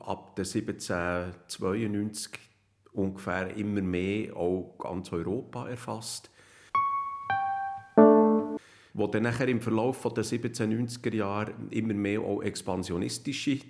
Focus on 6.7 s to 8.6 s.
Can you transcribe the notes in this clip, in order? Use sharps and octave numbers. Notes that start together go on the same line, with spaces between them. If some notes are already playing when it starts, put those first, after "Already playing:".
C#6
G5
A3 D4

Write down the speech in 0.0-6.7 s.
ab der 1792 ungefähr immer mehr auch ganz Europa erfasst